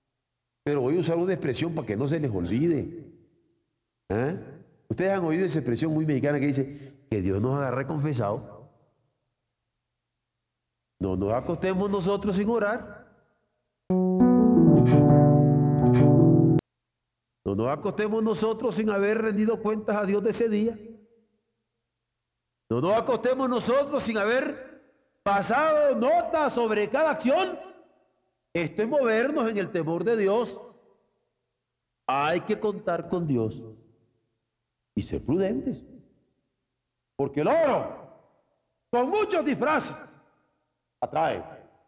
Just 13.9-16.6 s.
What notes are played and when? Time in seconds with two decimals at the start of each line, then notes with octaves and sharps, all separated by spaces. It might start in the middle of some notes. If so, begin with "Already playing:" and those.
Already playing: F#3
14.20 B3
14.38 A3
14.56 E3
14.67 D3
14.74 B2
14.92 D3
15.02 B2
15.09 D3
15.82 B2
15.99 D3
16.18 E3